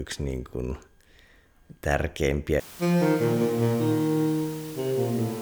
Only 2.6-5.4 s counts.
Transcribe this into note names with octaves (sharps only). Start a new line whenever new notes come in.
F3
D#3
A#2
A#2
A#2
D#3
C3
A#2
A2